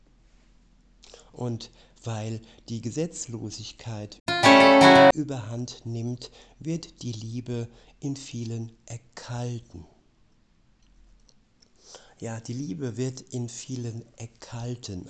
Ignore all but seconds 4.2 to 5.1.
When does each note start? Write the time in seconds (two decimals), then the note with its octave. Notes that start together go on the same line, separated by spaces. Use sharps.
4.28 F4
4.43 G3 A3 C#4 C#5 E5
4.60 A4
4.81 F#3 E4 F#4 G#4
4.95 C#3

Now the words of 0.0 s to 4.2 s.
Und weil die Gesetzlosigkeit